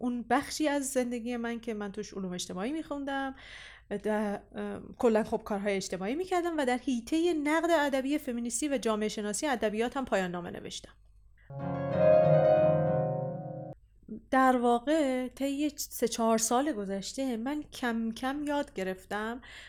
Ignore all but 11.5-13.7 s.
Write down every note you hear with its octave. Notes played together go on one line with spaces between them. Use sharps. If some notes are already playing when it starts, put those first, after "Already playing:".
Already playing: C#3
F#2 F3 A#3 C#4
C#5
G#1 F#2 C#3 F3 C5 D#5
C#5 F5
C#5 F5
G#1 F#2 D#3 C5 D#5
D#5 F#5
D#5 F#5
F#2 F3 C4
C3 F#3